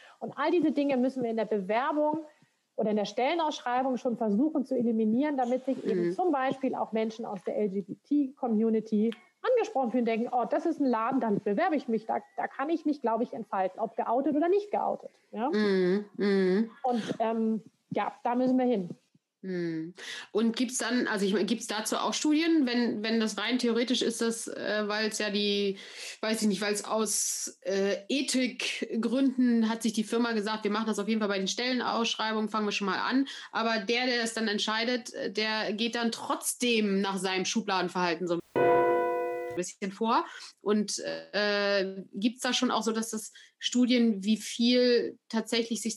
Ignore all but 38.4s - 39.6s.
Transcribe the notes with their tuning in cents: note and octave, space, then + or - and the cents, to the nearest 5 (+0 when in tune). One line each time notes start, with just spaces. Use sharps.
F4 +0 B4 +0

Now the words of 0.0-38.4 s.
Und all diese Dinge müssen wir in der Bewerbung oder in der Stellenausschreibung schon versuchen zu eliminieren, damit sich mhm. eben zum Beispiel auch Menschen aus der LGBT-Community angesprochen fühlen, denken, oh, das ist ein Laden, dann bewerbe ich mich, da, da kann ich mich, glaube ich, entfalten, ob geoutet oder nicht geoutet. Ja? Mhm. Mhm. Und ähm, ja, da müssen wir hin. Hm. Und gibt es dann, also ich meine, gibt es dazu auch Studien, wenn, wenn das rein theoretisch ist, das, äh, weil es ja die, weiß ich nicht, weil es aus äh, Ethikgründen hat sich die Firma gesagt, wir machen das auf jeden Fall bei den Stellenausschreibungen, fangen wir schon mal an. Aber der, der das dann entscheidet, der geht dann trotzdem nach seinem Schubladenverhalten so ein